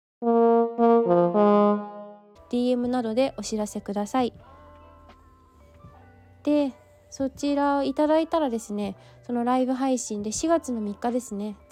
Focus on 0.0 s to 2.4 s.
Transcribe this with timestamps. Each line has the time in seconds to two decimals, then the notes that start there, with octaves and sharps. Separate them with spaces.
0.23 A#3
0.79 A#3
1.06 F3
1.34 G#3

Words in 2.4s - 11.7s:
DM などでお知らせください。で そちらをいただいたらですねそのライブ配信で4月の3日ですね